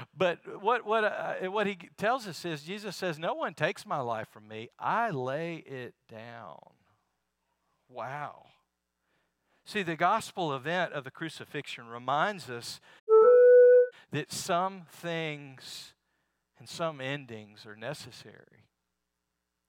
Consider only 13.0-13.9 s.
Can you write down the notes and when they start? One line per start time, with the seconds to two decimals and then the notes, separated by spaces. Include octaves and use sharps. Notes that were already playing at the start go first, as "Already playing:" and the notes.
13.08 A4
13.23 B4